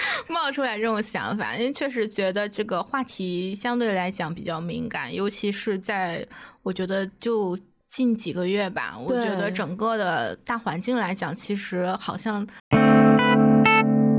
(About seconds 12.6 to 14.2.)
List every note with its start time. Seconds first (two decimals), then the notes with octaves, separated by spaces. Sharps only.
12.73 D3 A3 C4
13.19 B4
13.66 A4